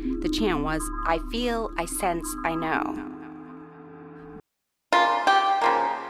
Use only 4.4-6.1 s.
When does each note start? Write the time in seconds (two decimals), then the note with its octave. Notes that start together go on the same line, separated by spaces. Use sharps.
4.93 C#3 F3 A#3 F4
5.27 G4
5.61 C#3 F3 A#3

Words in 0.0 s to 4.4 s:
The chant was, I feel, I sense, I know.